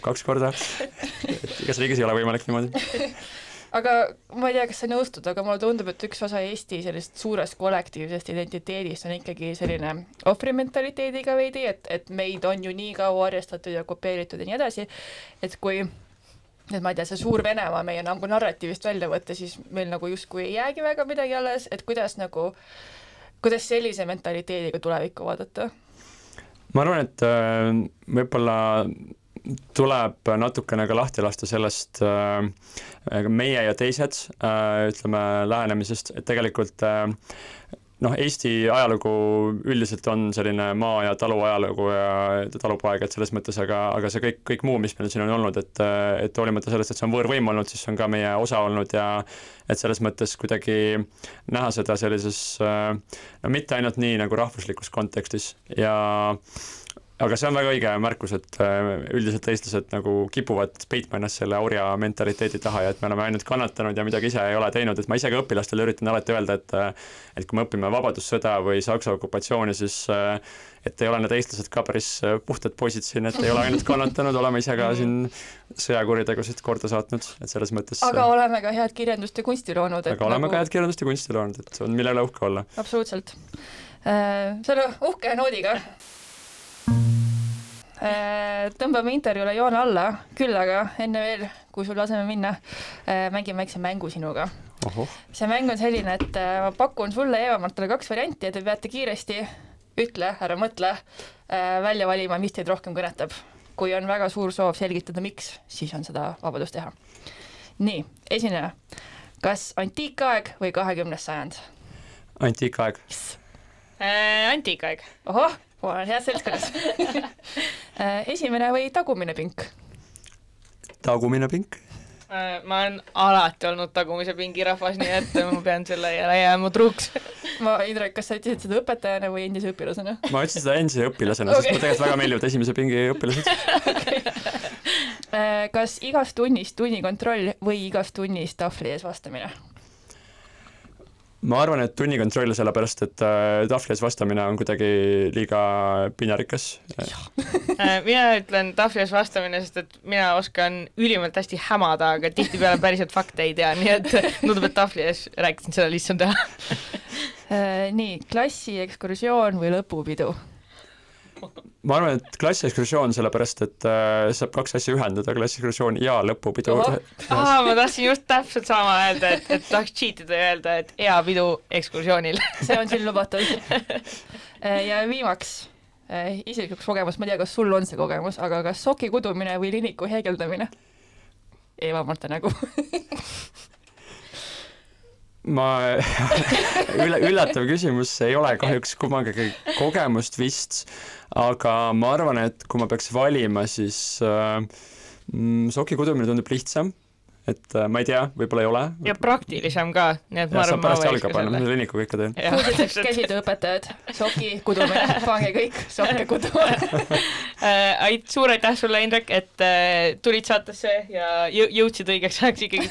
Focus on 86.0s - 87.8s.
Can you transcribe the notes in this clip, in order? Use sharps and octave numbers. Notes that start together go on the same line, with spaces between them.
A#2 A#3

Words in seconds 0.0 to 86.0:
kaks korda. et igas riigis ei ole võimalik niimoodi. Aga ma ei tea, kas sa nõustud, aga mulle tundub, et üks osa Eesti sellist suurest kollektiivsest identiteedist on ikkagi selline ohvrimentaliteediga veidi, et, et meid on ju nii kaua arjestatud ja kopeeritud ja nii edasi, et kui et ma ei tea, see suur Venemaa meie nagu narratiivist välja võtta, siis meil nagu justkui ei jäägi väga midagi alles, et kuidas nagu, kuidas sellise mentaliteediga tulevikku vaadata? ma arvan, et äh, võib-olla tuleb natukene ka lahti lasta sellest äh, meie ja teised äh, ütleme lähenemisest, et tegelikult äh, noh, Eesti ajalugu üldiselt on selline maa- ja taluajalugu ja talupoeg, et selles mõttes, aga, aga see kõik, kõik muu, mis meil siin on olnud, et et hoolimata sellest, et see on võõrvõim olnud, siis see on ka meie osa olnud ja et selles mõttes kuidagi näha seda sellises no mitte ainult nii nagu rahvuslikus kontekstis ja aga see on väga õige märkus, et äh, üldiselt eestlased nagu kipuvad peitma ennast selle orja mentaliteedi taha ja et me oleme ainult kannatanud ja midagi ise ei ole teinud, et ma ise ka õpilastele üritan alati öelda, et äh, et kui me õpime Vabadussõda või Saksa okupatsiooni, siis äh, et ei ole need eestlased ka päris puhtad poisid siin, et ei ole ainult kannatanud, oleme ise ka siin sõjakuritegusid korda saatnud, et selles mõttes aga oleme ka head kirjandust ja kunsti loonud. aga oleme nagu... ka head kirjandust ja kunsti loonud, et on mille üle uhke olla. absoluutselt. selle uhke noodiga